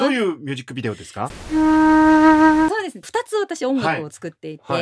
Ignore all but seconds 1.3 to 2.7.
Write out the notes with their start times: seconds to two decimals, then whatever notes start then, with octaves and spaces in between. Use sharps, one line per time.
1.50 D#4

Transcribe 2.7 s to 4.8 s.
そうですね。二つ私音楽を作っていて、はい。